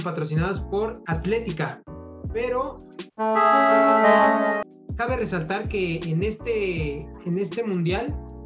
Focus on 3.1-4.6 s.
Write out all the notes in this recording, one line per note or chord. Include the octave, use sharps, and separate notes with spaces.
A3
G#4 E5
C#4
A3
A3
G#3 D#5
C#4
G#3